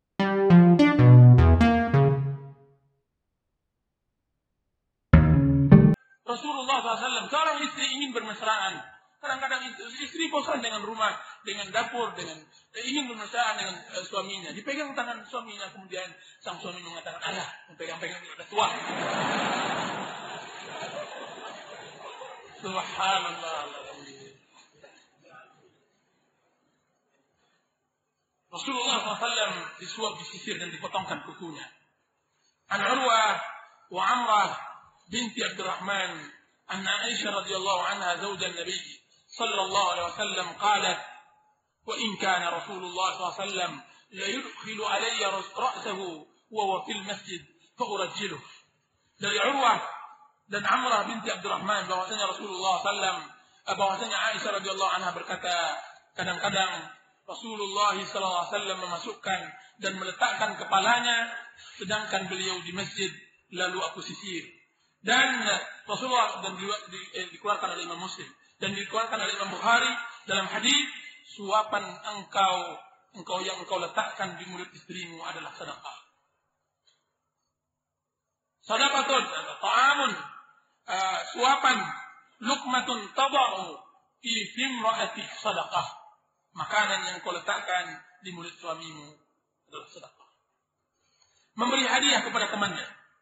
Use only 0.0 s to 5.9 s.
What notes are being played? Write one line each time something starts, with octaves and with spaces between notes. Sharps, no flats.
G3
F3
D4
B2
E2
A#3
C#3
D#2
C#3
D#3 G3 A3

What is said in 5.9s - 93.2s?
Rasulullah SAW? Seorang istri ingin bermesraan. Kadang-kadang istri bosan dengan rumah, dengan dapur, dengan eh, ingin bermesraan dengan uh, suaminya. Dipegang tangan suaminya, kemudian sang suami mengatakan, Allah, pegang-pegang ada tua. Subhanallah. Rasulullah SAW disuap, disisir dan dipotongkan kukunya. An Urwah wa Amrah binti Abdurrahman an Aisyah radhiyallahu anha زوج النبي صلى الله عليه وسلم قالت وإن كان رسول الله صلى الله عليه وسلم ليدخل علي رأسه وهو في المسجد dari Urwah dan Amrah binti Abdurrahman bahwasanya Rasulullah SAW bahwasanya Aisyah radhiyallahu anha berkata kadang-kadang Rasulullah SAW memasukkan dan meletakkan kepalanya, sedangkan beliau di masjid, lalu aku sisir. Dan Rasulullah dan di, di, eh, dikeluarkan oleh Imam Muslim dan dikeluarkan oleh Imam Bukhari dalam hadis suapan engkau engkau yang engkau letakkan di mulut istrimu adalah sedekah. Sadaqatun ta'amun uh, suapan lukmatun tada'u fi fimra'ati sadaqah makanan yang kau letakkan di mulut suamimu adalah sedekah. Memberi hadiah kepada temannya.